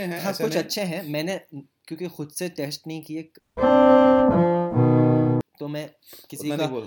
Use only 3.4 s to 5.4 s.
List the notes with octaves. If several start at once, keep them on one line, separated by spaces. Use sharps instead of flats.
C4 D4
F3
B2 D#3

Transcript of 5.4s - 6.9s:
तो मैं किसी का